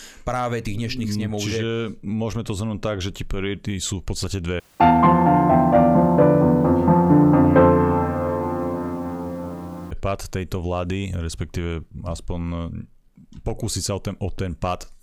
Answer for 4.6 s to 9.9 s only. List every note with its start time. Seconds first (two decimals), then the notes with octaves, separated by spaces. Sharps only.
4.80 E2 F5 A5
5.03 F3 A5 C6
5.26 D3 F5 A5
5.49 E2 E5 G5
5.72 E2 D5 F5
5.95 F3
6.18 D3 B4 D5
6.41 E2
6.64 F2
6.88 F3
7.10 D3
7.33 F2
7.56 F2 A4 C5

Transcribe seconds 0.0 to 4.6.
práve tých dnešných snemov. Čiže že... môžeme to zhrnúť tak, že ti priority sú v podstate dve.